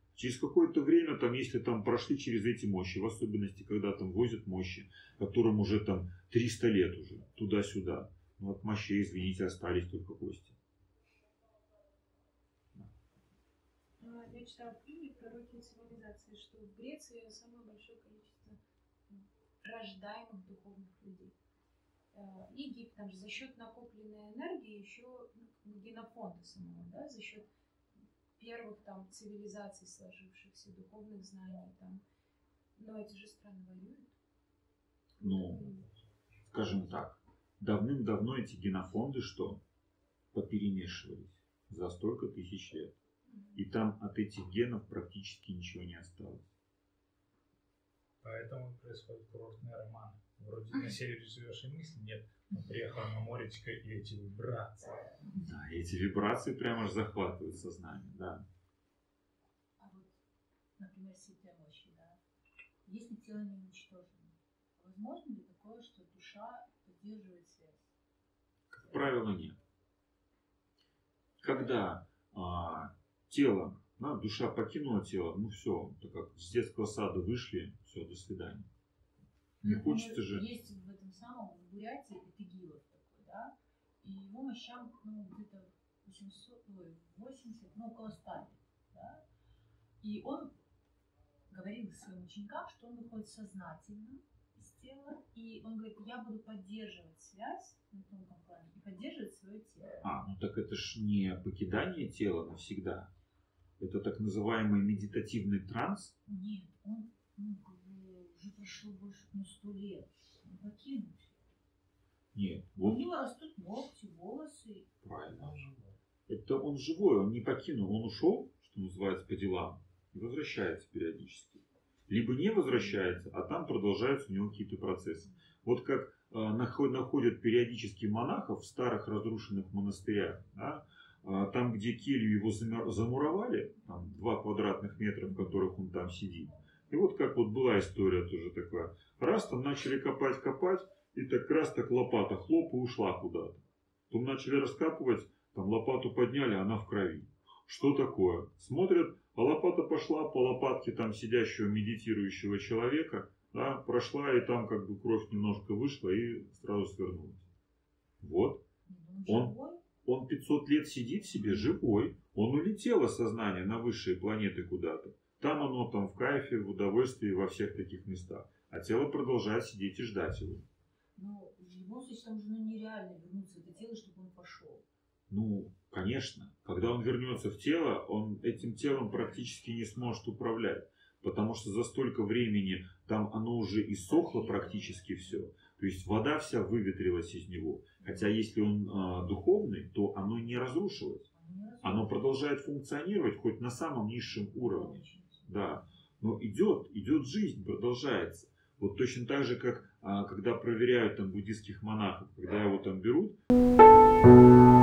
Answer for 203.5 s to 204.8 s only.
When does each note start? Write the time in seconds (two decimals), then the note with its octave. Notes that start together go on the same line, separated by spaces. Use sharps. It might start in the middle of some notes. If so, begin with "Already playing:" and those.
Already playing: B3
203.79 A4
204.24 B2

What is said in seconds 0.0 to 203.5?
через какое-то время, там, если там прошли через эти мощи, в особенности, когда там возят мощи, которым уже там 300 лет уже, туда-сюда, ну от мощей, извините, остались только кости. А, Я читала в книге «Пророки цивилизации», что в Греции самое большое количество рождаемых духовных людей. Э, Египет там же за счет накопленной энергии еще ну, генофонда самого, да, за счет первых там цивилизаций сложившихся, духовных знаний там. Но эти же страны воюют. ну, скажем так, давным-давно эти генофонды что? Поперемешивались за столько тысяч лет. И там от этих генов практически ничего не осталось. Поэтому происходят курортные романы. Вроде на севере живешь и мысли нет, но приехал на моречко и эти вибрации. Да, эти вибрации прямо аж захватывают сознание, да. А вот, например, святые мощи, да. Если тело не уничтожено, возможно ли такое, что душа поддерживает связь? Как правило, нет. Когда а, тело, да, душа покинула тело, ну все, так как с детского сада вышли, все, до свидания. Не Например, хочется же. Есть в этом самом, в Бурятии, Петегилов такой, да, и его мощам, ну, где-то 800, ой, 80, ну, около 100 лет, да, и он говорил своим ученикам, что он выходит сознательно из тела, и он говорит, я буду поддерживать связь на тонком плане и поддерживать свое тело. А, ну так это ж не покидание тела навсегда. Это так называемый медитативный транс. Нет, он ну, уже прошло больше ну, 100 лет, он покинул всё. Нет, У вот него растут ногти, волосы. правильно. Это он живой, он не покинул, он ушел, что называется, по делам, и возвращается периодически. Либо не возвращается, а там продолжаются у него какие-то процессы. Вот как э, наход- находят периодически монахов в старых разрушенных монастырях, да, там, где келью его замуровали, там два квадратных метра, в которых он там сидит. И вот как вот была история тоже такая. Раз там начали копать-копать, и так раз так лопата хлоп и ушла куда-то. Потом начали раскапывать, там лопату подняли, она в крови. Что такое? Смотрят, а лопата пошла по лопатке там сидящего медитирующего человека, да, прошла, и там как бы кровь немножко вышла и сразу свернулась. Вот. Он Он- живой. Он 500 лет сидит себе живой, он улетело сознание на высшие планеты куда-то. Там оно там в кайфе, в удовольствии, во всех таких местах. А тело продолжает сидеть и ждать его. Но в любом случае там же ну, нереально вернуться в это тело, чтобы он пошел. Ну, конечно, когда он вернется в тело, он этим телом практически не сможет управлять. Потому что за столько времени там оно уже иссохло практически все. То есть вода вся выветрилась из него. Хотя если он а, духовный, то оно не разрушилось. Оно продолжает функционировать хоть на самом низшем уровне. Да, но идет, идет жизнь, продолжается. Вот точно так же, как а, когда проверяют там буддийских монахов, когда его там берут,